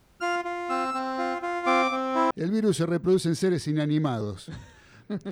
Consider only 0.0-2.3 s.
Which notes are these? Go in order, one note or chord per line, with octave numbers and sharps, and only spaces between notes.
F4 F6
F4
C4 E6
C4
F4
F4
C4 D6
C4
E4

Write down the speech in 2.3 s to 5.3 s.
el virus se reproduce en seres inanimados.